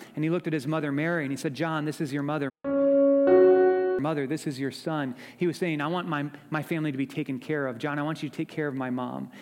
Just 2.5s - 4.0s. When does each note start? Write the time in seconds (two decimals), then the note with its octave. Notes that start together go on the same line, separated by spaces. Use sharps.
2.64 C#4
3.27 F#4